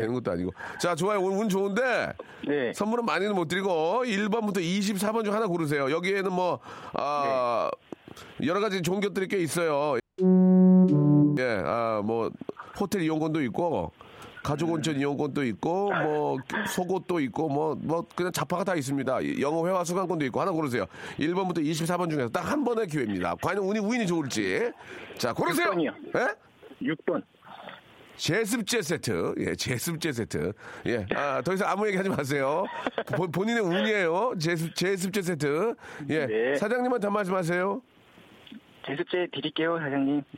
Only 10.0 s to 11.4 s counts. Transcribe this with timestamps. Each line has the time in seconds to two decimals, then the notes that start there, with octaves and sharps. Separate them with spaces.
10.20 F#3
10.90 D3